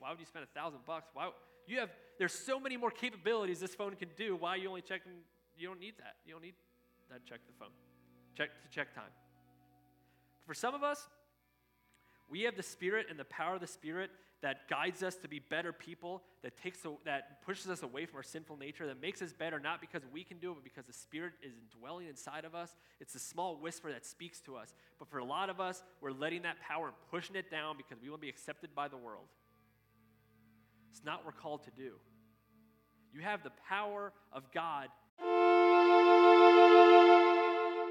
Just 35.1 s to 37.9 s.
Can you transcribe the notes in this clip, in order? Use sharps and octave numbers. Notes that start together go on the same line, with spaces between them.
F4 A4